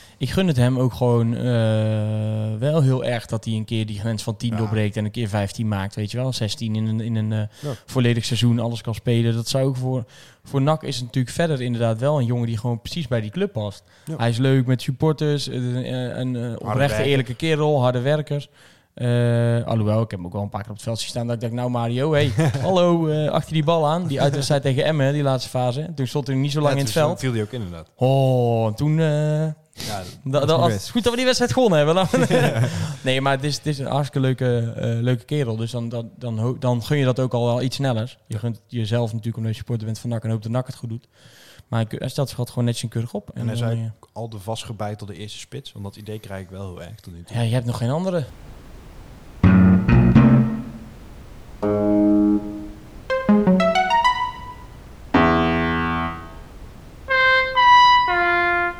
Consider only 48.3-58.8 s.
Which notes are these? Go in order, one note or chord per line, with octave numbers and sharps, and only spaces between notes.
F#2 A2
B1 A#2
C3 A3 A#3
G#2
C5
G#3
F#3
E5
F#5
A#5
B5
E2
C5
B5
F4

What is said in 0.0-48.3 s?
ik, gun het hem ook gewoon wel heel erg dat hij een keer die grens van 10 Ja. doorbreekt... en een keer 15 maakt, weet je wel. 16 in een, in een volledig seizoen, alles kan spelen. Dat zou ook voor... Voor NAC is het natuurlijk verder inderdaad wel een jongen die gewoon precies bij die club past. Ja. Hij is leuk met supporters, eh, een, een eh, oprechte eerlijke kerel, harde werker. Eh, alhoewel, ik heb hem ook wel een paar keer op het veld zien staan dat ik dacht, nou Mario, hey, hallo, eh, achter die bal aan. Die uitwedstrijd tegen Emmen, die laatste fase. En Toen stond hij niet zo lang Ja, in het toen veld. viel hij ook inderdaad. Oh, en toen... eh, Ja, da- da- niet als- best. het is goed dat we die wedstrijd gewonnen hebben. Nee, maar het is, het is een hartstikke leuke, eh, leuke kerel. Dus dan, dan, dan, dan gun je dat ook al wel iets sneller. Je gunt jezelf natuurlijk omdat je supporter bent van NAC en hoopt dat NAC het goed doet. Maar hij, hij stelt zich altijd gewoon netjes en keurig op. En hij dan, zei eh, al de vastgebeitelde eerste spits. Want dat idee krijg ik wel heel erg tot nu toe. Ja, je hebt nog geen andere.